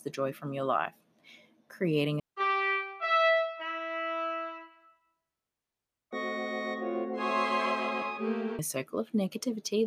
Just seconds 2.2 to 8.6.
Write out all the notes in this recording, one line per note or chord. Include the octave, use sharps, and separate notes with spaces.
G4
E5
E4
A3 C4 F#4 D#5 C#6 A#6
F4 C#5
C#5 E5 G#5 C6 D#6
A3 A#3 G4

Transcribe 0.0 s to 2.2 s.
the joy from your life, creating